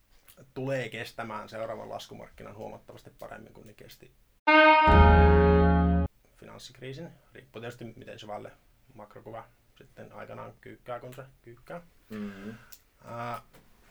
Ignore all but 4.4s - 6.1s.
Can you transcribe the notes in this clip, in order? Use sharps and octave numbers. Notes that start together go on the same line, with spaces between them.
D#4
D#2 C#3 F3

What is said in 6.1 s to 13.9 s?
finanssikriisin. Riippuu tietysti miten syvälle makrokuva sitten aikanaan kyykkää, kun se kyykkää. Mm-hmm. Uh,